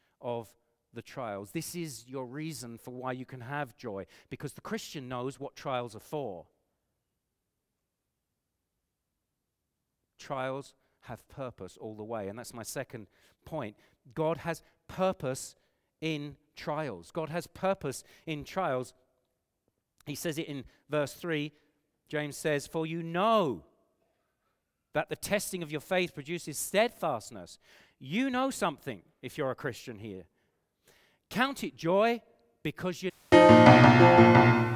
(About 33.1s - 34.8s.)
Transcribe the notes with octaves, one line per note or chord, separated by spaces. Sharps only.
F3 D#4
A#2
B1
B1
F3
A#2
B1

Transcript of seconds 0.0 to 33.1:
of the trials. This is your reason for why you can have joy, because the Christian knows what trials are for. Trials have purpose all the way. And that's my second point. God has purpose in trials. God has purpose in trials. He says it in verse 3. James says, For you know that the testing of your faith produces steadfastness. You know something if you're a Christian here. Count it joy because you